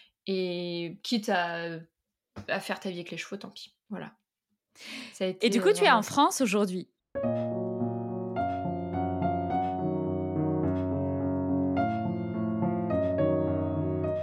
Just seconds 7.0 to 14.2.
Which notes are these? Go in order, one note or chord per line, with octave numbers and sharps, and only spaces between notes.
C#5
A#2 D#5
F#3
A#2
F#3
F#2 F5
F3
F#2 F#5
F3 F5
F#2 F#5
D#3 F#3
F#2
D#3 F#3
F#2
C#3 F#3
F#2
C#3 F#3
A2 F5
F3
A2
F3
F#2 D#5
D#3 F#3 C#5
F#2
D#3 F#3
D#5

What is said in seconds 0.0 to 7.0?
Et quitte à, à faire ta vie avec les chevaux, tant pis. Voilà. et du coup, tu es en France aujourd'hui.